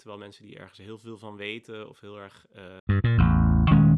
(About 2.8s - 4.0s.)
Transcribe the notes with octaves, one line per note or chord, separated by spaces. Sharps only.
G2
A#2
A1 E2
D#1 D#3 G#3 C#4